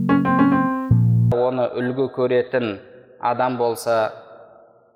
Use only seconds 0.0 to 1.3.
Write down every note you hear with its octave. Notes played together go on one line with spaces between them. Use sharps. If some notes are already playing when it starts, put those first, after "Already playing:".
Already playing: C#3 F#3 A#3
C#4
C4
C#4
C4
A#2 F3 A#3